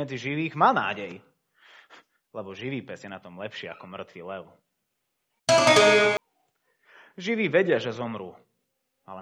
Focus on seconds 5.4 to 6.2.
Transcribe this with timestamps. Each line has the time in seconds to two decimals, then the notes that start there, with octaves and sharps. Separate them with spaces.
5.49 E4
5.58 D4
5.67 D#4
5.76 G#3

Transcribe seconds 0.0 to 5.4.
medzi živých, má nádej. Lebo živý pes je na tom lepší ako mŕtvý lev.